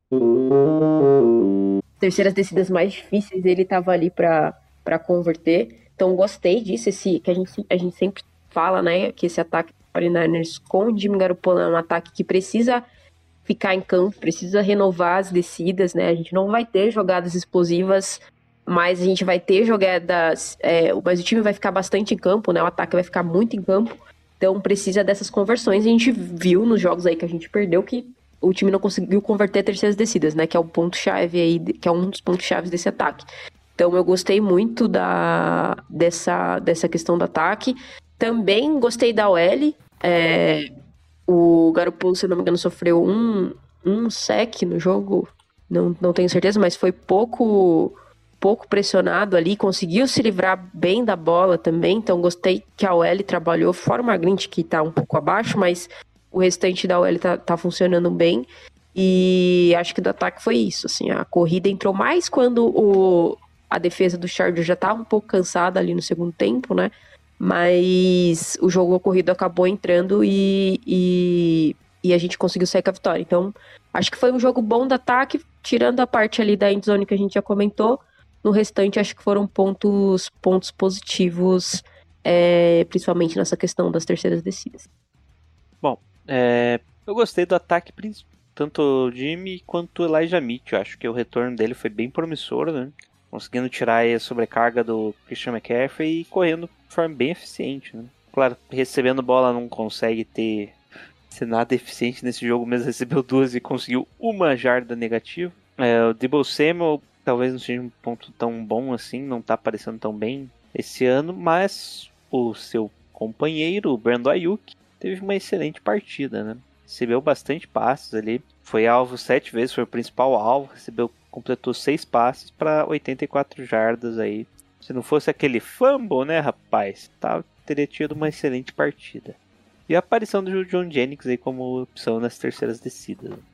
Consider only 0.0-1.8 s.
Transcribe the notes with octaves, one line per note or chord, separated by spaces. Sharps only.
C3
A#2
C3
C#3
D#3
D#3
C#3
A#2
G2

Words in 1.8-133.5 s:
terceiras descidas mais difíceis, ele tava ali para converter. Então gostei disso, esse que a gente, a gente sempre fala, né, que esse ataque do 49ers com o Jimmy Garoppolo é um ataque que precisa ficar em campo, precisa renovar as descidas, né? A gente não vai ter jogadas explosivas, mas a gente vai ter jogadas, é, mas o time vai ficar bastante em campo, né? O ataque vai ficar muito em campo. Então precisa dessas conversões. A gente viu nos jogos aí que a gente perdeu que o time não conseguiu converter terceiras descidas, né? Que é o ponto chave aí, que é um dos pontos chaves desse ataque. Então eu gostei muito da dessa dessa questão do ataque. Também gostei da OL. É, o Garoppolo, se não me engano, sofreu um um sec no jogo. não, não tenho certeza, mas foi pouco pouco pressionado ali, conseguiu se livrar bem da bola também, então gostei que a OL trabalhou, fora o Magrint que tá um pouco abaixo, mas o restante da OL tá, tá funcionando bem, e acho que do ataque foi isso, assim, a corrida entrou mais quando o, a defesa do Chargers já tava um pouco cansada ali no segundo tempo, né, mas o jogo corrido acabou entrando e, e, e a gente conseguiu sair com a vitória, então acho que foi um jogo bom do ataque, tirando a parte ali da endzone que a gente já comentou, no restante, acho que foram pontos, pontos positivos, é, principalmente nessa questão das terceiras descidas. É, eu gostei do ataque, tanto o Jimmy quanto o Elijah Mitchell. Acho que o retorno dele foi bem promissor, né? Conseguindo tirar a sobrecarga do Christian McCaffrey e correndo de forma bem eficiente, né? Claro, recebendo bola não consegue ter ser nada eficiente nesse jogo, mesmo recebeu duas e conseguiu uma jarda negativa. É, o Debo Samuel talvez não seja um ponto tão bom assim, não tá aparecendo tão bem esse ano, mas o seu companheiro, o Brando Ayuk, teve uma excelente partida, né? Recebeu bastante passes ali, foi alvo sete vezes, foi o principal alvo, recebeu, completou seis passes para 84 jardas aí. Se não fosse aquele fumble, né, rapaz, tá, teria tido uma excelente partida. E a aparição do John Jennings aí como opção nas terceiras descidas.